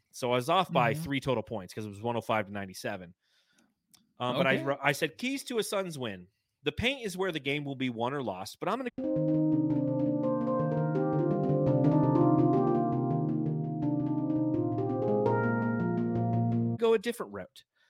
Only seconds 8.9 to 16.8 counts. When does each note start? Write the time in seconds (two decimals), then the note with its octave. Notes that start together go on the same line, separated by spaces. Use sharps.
8.98 C4
9.04 D#4
9.16 D#3
9.28 D#4
9.34 D#3
9.52 C3 D4
9.70 C3 D4
9.76 C4
9.88 C3
9.99 D4
10.06 A#3
10.23 A#3 C5
10.41 A#3
10.47 C5
10.59 D#3
10.72 A#4
10.77 D#3
10.95 C4 G4
11.13 D3
11.19 F4
11.31 G3
11.44 C4
11.49 D3
11.66 C3 D4
11.84 D#3 D4
11.92 D#4
12.03 C3
12.15 F4
12.21 C3
12.38 C3 F4
12.53 A#3 G4
12.67 F4
12.75 A#3
12.92 C3
13.10 D#3
13.29 A#3
13.46 D#3
13.64 D#3
13.82 C3 D4
14.00 C3
14.06 D#4
14.18 C4
14.30 D#4
14.36 C3
14.54 A#2 F4
14.72 A#2
14.78 G4
14.89 C4
15.02 G#4
15.08 G#3
15.26 A#2 A#4
15.43 A#3
15.62 A#3
15.80 F3
15.97 A#3
16.15 A#2
16.33 A#2
16.52 A#3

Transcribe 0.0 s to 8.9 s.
So I was off by Mhm. three total points because it was 105 to 97. Um, But I wrote- I said keys to a Suns win. The paint is where the game will be won or lost, but I'm going to